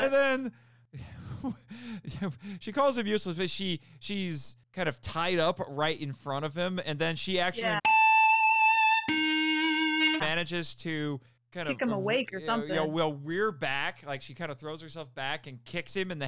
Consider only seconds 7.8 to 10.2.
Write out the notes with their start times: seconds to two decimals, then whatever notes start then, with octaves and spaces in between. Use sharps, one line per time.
7.85 A5
9.09 D#4